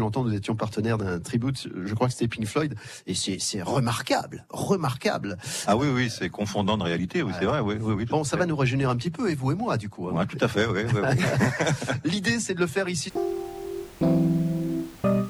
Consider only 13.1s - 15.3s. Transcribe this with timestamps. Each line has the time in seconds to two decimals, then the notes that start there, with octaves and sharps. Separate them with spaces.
13.15 F4 G4
14.01 E3 F#3 C4 E4
15.04 B2 G3 D5 D#5 D#6